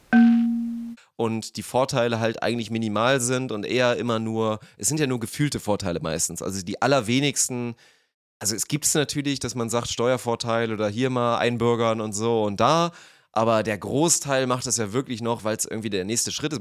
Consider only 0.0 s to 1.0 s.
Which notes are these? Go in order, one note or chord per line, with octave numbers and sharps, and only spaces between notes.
A#3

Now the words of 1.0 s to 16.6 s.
und die Vorteile halt eigentlich minimal sind und eher immer nur, es sind ja nur gefühlte Vorteile meistens. Also die allerwenigsten, also es gibt es natürlich, dass man sagt Steuervorteil oder hier mal einbürgern und so und da. Aber der Großteil macht das ja wirklich noch, weil es irgendwie der nächste Schritt ist,